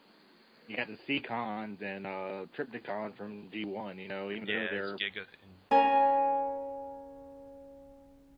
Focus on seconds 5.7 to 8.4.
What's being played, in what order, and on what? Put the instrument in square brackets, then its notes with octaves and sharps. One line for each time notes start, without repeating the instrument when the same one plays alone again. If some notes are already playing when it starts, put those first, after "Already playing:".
[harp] C#4 A#4 G#5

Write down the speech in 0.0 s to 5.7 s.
You got the Seacons and uh, Trypticon from G1. You know, even Yeah, though they're Giga and,